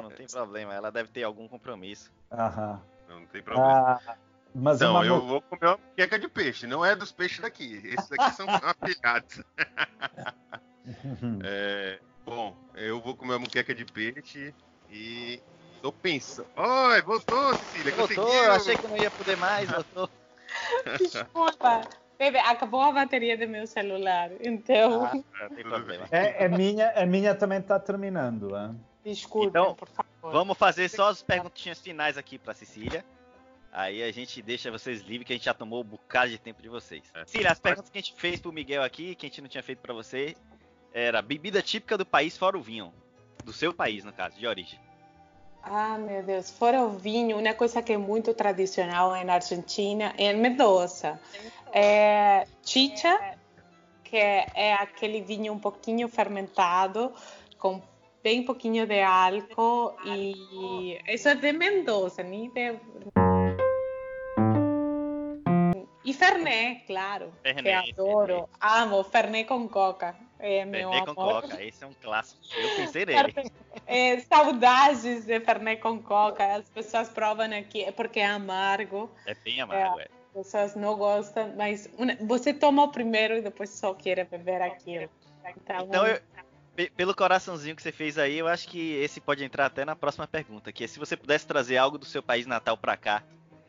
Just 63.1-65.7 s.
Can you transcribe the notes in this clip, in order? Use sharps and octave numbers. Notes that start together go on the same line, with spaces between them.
F#2
C5
A2
D4
F3